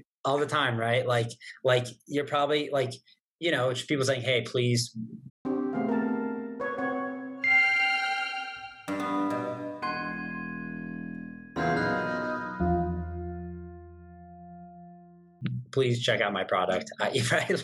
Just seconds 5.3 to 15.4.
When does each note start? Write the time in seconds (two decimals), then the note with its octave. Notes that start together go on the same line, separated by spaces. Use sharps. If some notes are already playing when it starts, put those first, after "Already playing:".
5.45 C4 D4 G4
5.73 A3 B3 C4 G#4 F5
5.89 A#4 A5
6.60 B4 C#5
6.78 C4 C#5 F#5
7.44 G5 F6 C7
8.88 G2
9.00 B3
9.30 B2
9.82 E1 F#5 C6 G#6 D#7
11.56 E2 A#2 C#3 F5 C6 F6 G6
11.76 B1 D#4 B5 F6 F#6
12.60 E2 F3 F4 F5